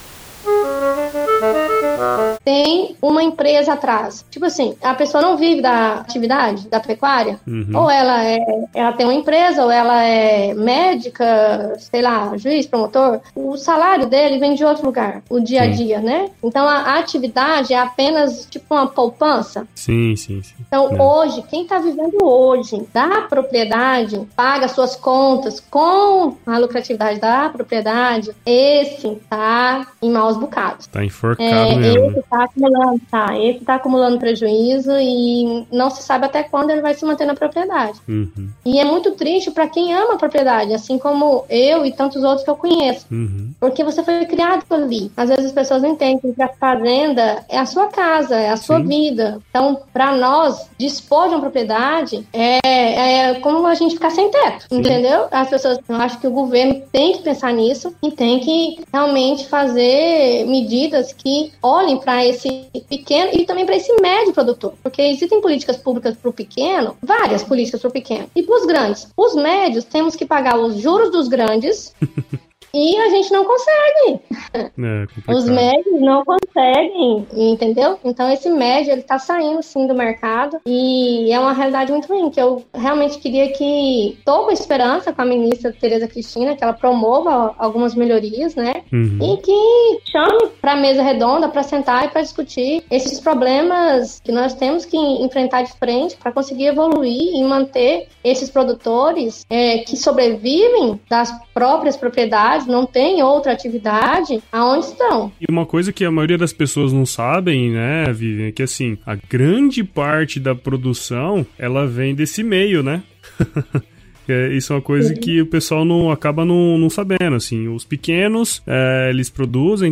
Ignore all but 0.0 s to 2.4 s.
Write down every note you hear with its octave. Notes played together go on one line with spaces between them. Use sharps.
G#4
C#4
C#4
D4
D4
A4
A3
D#4
A4
D4
B2
A3